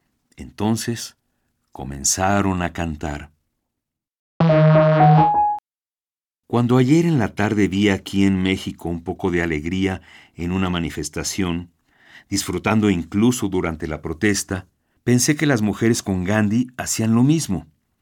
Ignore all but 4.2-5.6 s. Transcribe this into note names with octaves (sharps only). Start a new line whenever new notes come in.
E3
D#3 D#5
D#5
F#5
G#5
G#5